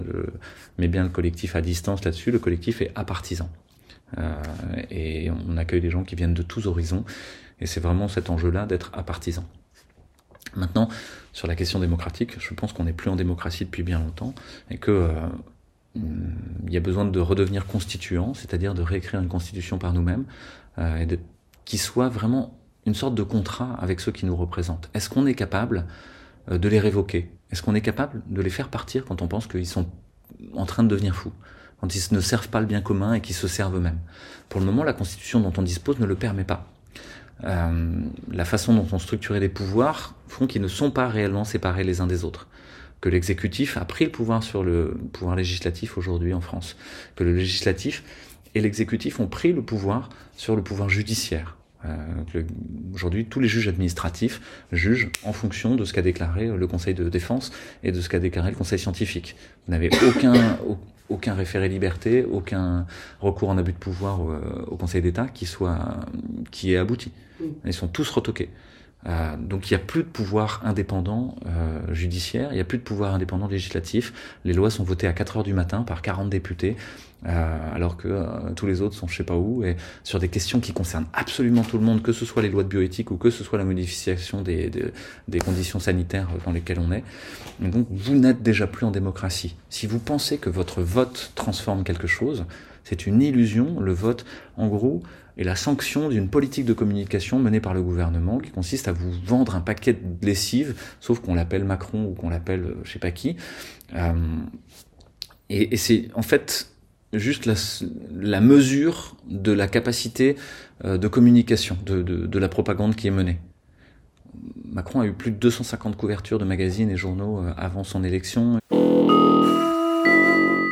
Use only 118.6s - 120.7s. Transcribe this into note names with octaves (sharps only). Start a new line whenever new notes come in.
E1 B4
G#4 D#6
E4
F#1 B6